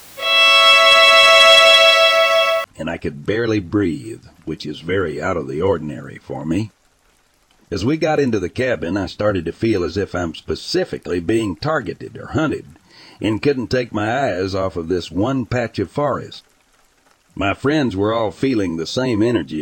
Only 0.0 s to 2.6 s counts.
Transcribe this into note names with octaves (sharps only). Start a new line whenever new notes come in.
C#5 E5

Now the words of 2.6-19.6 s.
and I could barely breathe, which is very out of the ordinary for me. As we got into the cabin, I started to feel as if I'm specifically being targeted or hunted, and couldn't take my eyes off of this one patch of forest. My friends were all feeling the same energy